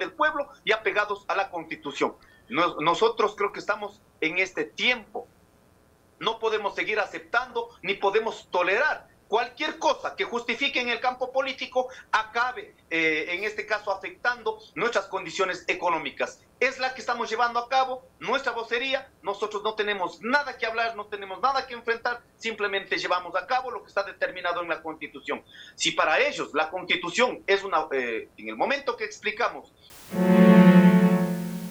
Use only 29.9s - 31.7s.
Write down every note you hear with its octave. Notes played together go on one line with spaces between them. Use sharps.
F3 F#3 A3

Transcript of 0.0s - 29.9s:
del pueblo y apegados a la constitución nosotros creo que estamos en este tiempo. No podemos seguir aceptando ni podemos tolerar cualquier cosa que justifique en el campo político acabe eh, en este caso afectando nuestras condiciones económicas. Es la que estamos llevando a cabo, nuestra vocería, nosotros no tenemos nada que hablar, no tenemos nada que enfrentar, simplemente llevamos a cabo lo que está determinado en la Constitución. Si para ellos la Constitución es una, eh, en el momento que explicamos,